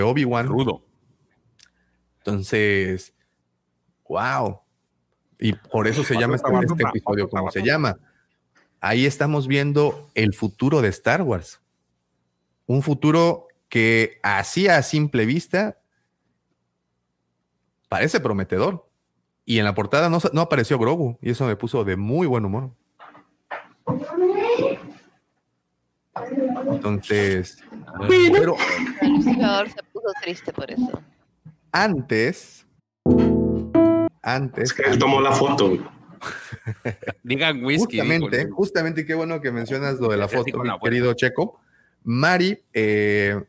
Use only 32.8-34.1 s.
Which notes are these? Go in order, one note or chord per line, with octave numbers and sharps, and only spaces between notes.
E2 B2 A3
E4